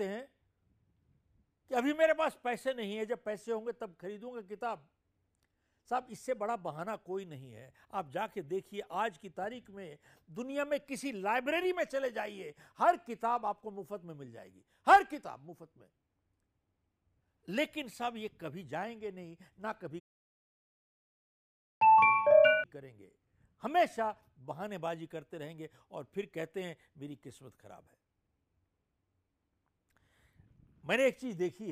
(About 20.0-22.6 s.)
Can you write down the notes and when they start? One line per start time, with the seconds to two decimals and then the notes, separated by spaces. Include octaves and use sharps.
21.81 A5 E7
21.98 C#6 D7
22.26 D5 D#5
22.44 F#6 D7 F7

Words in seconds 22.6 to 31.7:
करेंगे। हमेशा बहानेबाजी करते रहेंगे और फिर कहते हैं, मेरी किस्मत खराब है। मैंने एक चीज़ देखी